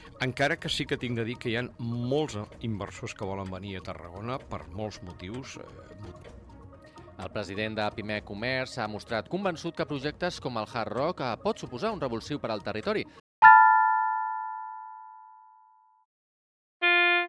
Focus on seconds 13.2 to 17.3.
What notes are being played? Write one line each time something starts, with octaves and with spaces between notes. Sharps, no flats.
A5 B5 F6 A6
F4